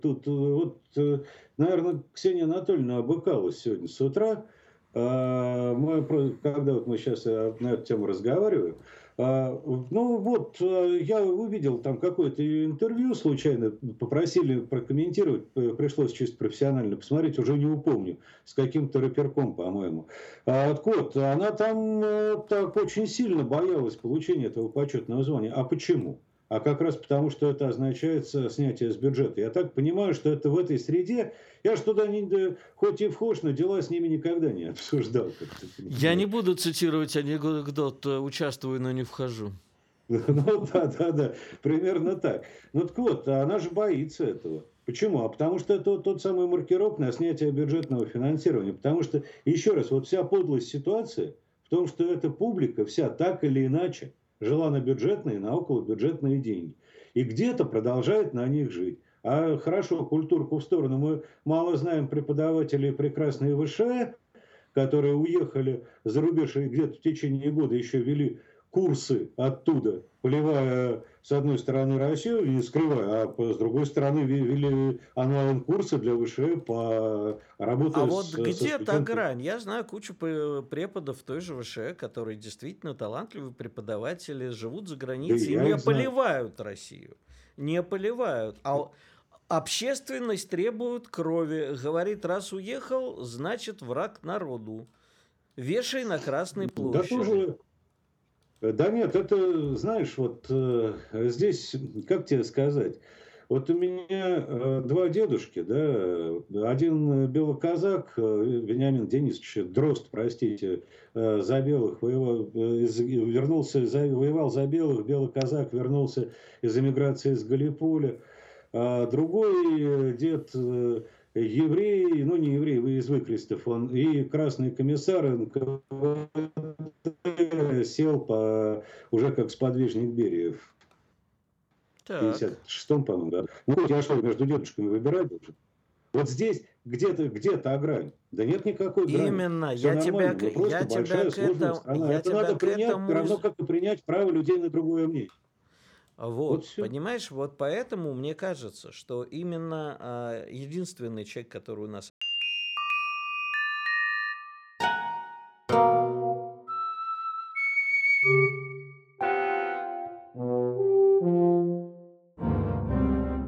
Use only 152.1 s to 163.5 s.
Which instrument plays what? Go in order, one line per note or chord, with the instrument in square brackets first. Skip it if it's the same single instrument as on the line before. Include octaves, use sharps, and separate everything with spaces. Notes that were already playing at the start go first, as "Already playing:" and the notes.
[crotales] F7
D#7
D6
D#7
A6
A#6
[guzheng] F#5 G#5 A#5
B2 A#3
[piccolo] E6
C#7
[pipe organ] C#3 G4
[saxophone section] F3 F#3 B3 [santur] C4 F4 [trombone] G4 [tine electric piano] G5
[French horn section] B2
G4
F3
[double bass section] D2 G2 C3 D#3 F3 A#3
C#2 B2 G3 C4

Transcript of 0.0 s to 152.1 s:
Тут вот, э, наверное, Ксения Анатольевна обыкалась сегодня с утра, мы, когда вот мы сейчас э, на эту тему разговариваем, ну вот, э, я увидел там какое-то интервью случайно, попросили прокомментировать, пришлось чисто профессионально посмотреть, уже не упомню, с каким-то рэперком, по-моему. А, так вот, она там э, так очень сильно боялась получения этого почетного звания. А почему? А как раз потому, что это означает снятие с бюджета. Я так понимаю, что это в этой среде, я же туда не, хоть и вхож, но дела с ними никогда не обсуждал. Я не буду цитировать анекдот «участвую, но не вхожу». Ну да, да, да, примерно так. Ну так вот, она же боится этого. Почему? А потому что это тот самый маркировок на снятие бюджетного финансирования. Потому что, еще раз, вот вся подлость ситуации в том, что эта публика вся так или иначе– жила на бюджетные, на околобюджетные деньги. И где-то продолжает на них жить. А хорошо, культурку в сторону. Мы мало знаем преподавателей прекрасной ВШЭ, которые уехали за рубеж и где-то в течение года еще вели курсы оттуда, поливая с одной стороны Россию, не скрывая, а с другой стороны вели онлайн-курсы для ВШЭ по работе А с, вот где та грань? Я знаю кучу преподов той же ВШЭ, которые действительно талантливые преподаватели, живут за границей да и не поливают знаю. Россию. Не поливают. А общественность требует крови. Говорит, раз уехал, значит враг народу. Вешай на Красной площади. Да тоже да нет, это, знаешь, вот э, здесь, как тебе сказать, вот у меня э, два дедушки, да, один белоказак, э, Вениамин Денисович Дрозд, простите, за белых воевал, вернулся, за, воевал за белых, белоказак вернулся из эмиграции из Галиполя, а другой дед еврей, ну не еврей, вы из Выкрестов, он и красный комиссар НКВД сел по, уже как сподвижник Бериев. В 56-м, по-моему, да. Ну, я что, между дедушками выбирать должен? Вот здесь где-то где то грань. Да нет никакой грани. Именно. Все я тебя, я тебя к этому... Я Это надо принять, этому... равно как и принять право людей на другое мнение. Вот, вот понимаешь, вот поэтому мне кажется, что именно а, единственный человек, который у нас